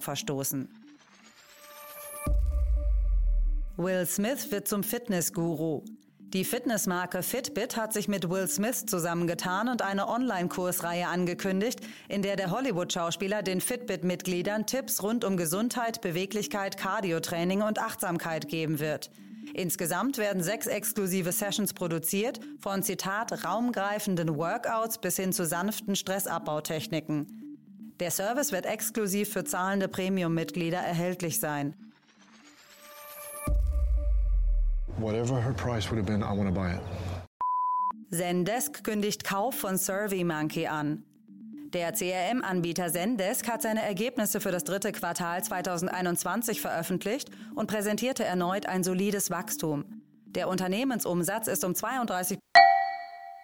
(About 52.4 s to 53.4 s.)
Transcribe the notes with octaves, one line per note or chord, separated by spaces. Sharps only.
F5 G5